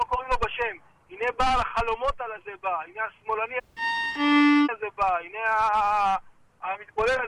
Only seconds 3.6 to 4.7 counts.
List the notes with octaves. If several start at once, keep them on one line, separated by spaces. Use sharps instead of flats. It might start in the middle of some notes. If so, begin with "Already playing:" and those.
A#5
D4